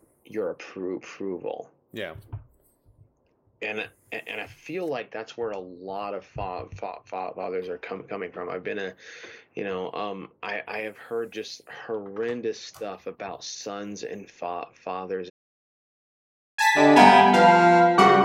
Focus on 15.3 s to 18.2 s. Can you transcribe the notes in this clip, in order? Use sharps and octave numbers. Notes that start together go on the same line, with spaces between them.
G#5 A5 B6
D3 G4 D5 D#5
G3 B3 F5 G5 G#5 A#5
F3 B4 F5 A5
C#3 G3 F#4 F#5 D6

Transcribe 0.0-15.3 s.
your appro- approval. Yeah. And and I feel like that's where a lot of fa- fa- fa- fathers are com- coming from. I've been a, you know, um, I I have heard just horrendous stuff about sons and fa- fathers